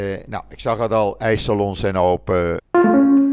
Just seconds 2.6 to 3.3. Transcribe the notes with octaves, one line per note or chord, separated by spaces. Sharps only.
F4
A3
C#4